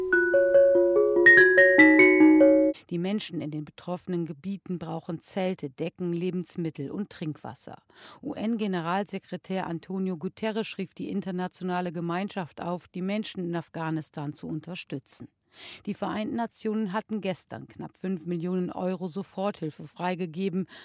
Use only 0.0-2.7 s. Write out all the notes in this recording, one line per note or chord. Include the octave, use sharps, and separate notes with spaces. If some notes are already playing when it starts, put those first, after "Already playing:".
Already playing: F#4
F4 F#6
C#5
C#5
F4
G#4
F4
A#6
F#4 G#6
C#5 A#6
D#4 B6
F#4 C#7
D#4
C#5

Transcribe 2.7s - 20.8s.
Die Menschen in den betroffenen Gebieten brauchen Zelte, Decken, Lebensmittel und Trinkwasser. UN-Generalsekretär Antonio Guterres rief die internationale Gemeinschaft auf, die Menschen in Afghanistan zu unterstützen. Die Vereinten Nationen hatten gestern knapp 5 Millionen Euro Soforthilfe freigegeben.